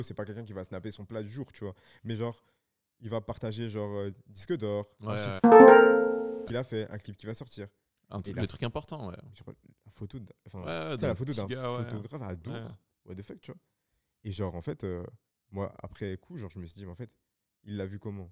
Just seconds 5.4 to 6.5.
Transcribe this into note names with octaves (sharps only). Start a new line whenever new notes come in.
A#3
A4
C4
A#4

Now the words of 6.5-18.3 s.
qu'il a fait, un clip qui va sortir. Un truc, les trucs importants, ouais. Genre, la photo, enfin, la d'un photo photographe à Dour. Ouais. What the fuck, tu vois. Et genre, en fait, euh, moi, après coup, genre, je me suis dit, mais en fait, il l'a vu comment?